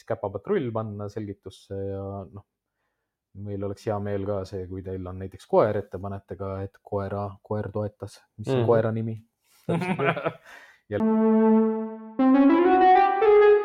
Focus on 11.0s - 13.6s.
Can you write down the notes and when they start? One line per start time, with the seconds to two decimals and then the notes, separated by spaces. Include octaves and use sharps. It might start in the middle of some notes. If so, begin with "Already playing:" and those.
Already playing: A3
12.19 C4
12.34 C#4
12.49 E4
12.59 F4
12.65 F#4
12.81 F#4
12.95 G4
13.21 A4
13.26 G#4
13.41 G#4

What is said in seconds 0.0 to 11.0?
käpapatrull panna selgitusse ja noh, meil oleks hea meel ka see, kui teil on näiteks koer, et te panete ka, et koera, koer toetas, mis on Mhm. mm. koera nimi. ja